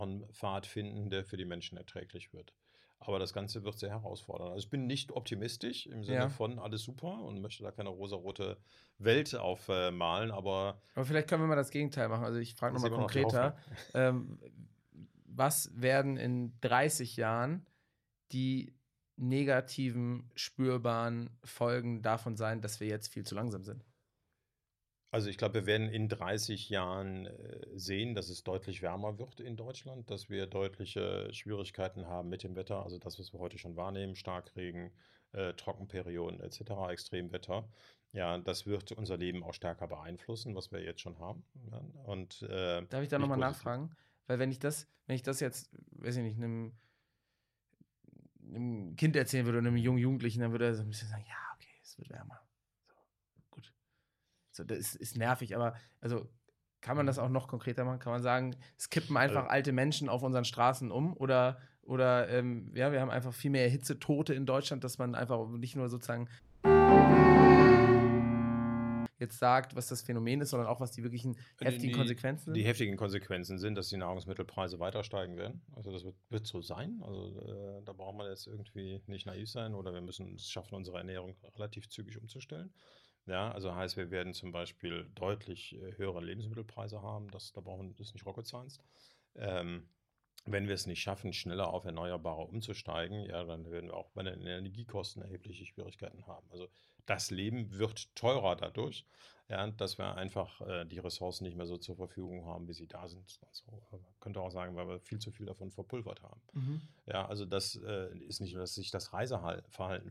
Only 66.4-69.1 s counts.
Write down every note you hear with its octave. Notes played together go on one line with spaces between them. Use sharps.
D#2 G4
D3 G3 C4
D#2 F#4
D3 G3 C4
A#2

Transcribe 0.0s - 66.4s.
einen Pfad finden, der für die Menschen erträglich wird. Aber das Ganze wird sehr herausfordernd. Also ich bin nicht optimistisch im Sinne ja. von alles super und möchte da keine rosarote Welt aufmalen, aber. Aber vielleicht können wir mal das Gegenteil machen. Also ich frage nochmal konkreter. Ähm, was werden in 30 Jahren die negativen, spürbaren Folgen davon sein, dass wir jetzt viel zu langsam sind? Also ich glaube, wir werden in 30 Jahren äh, sehen, dass es deutlich wärmer wird in Deutschland, dass wir deutliche Schwierigkeiten haben mit dem Wetter, also das, was wir heute schon wahrnehmen, Starkregen, äh, Trockenperioden etc., Extremwetter. Ja, das wird unser Leben auch stärker beeinflussen, was wir jetzt schon haben. Ja, und, äh, Darf ich da nochmal nachfragen? Weil wenn ich das, wenn ich das jetzt, weiß ich nicht, einem, einem Kind erzählen würde oder einem jungen Jugendlichen, dann würde er so ein bisschen sagen, ja, okay, es wird wärmer. So, das ist, ist nervig, aber also kann man das auch noch konkreter machen? Kann man sagen, es kippen einfach also, alte Menschen auf unseren Straßen um? Oder, oder ähm, ja, wir haben einfach viel mehr Hitzetote in Deutschland, dass man einfach nicht nur sozusagen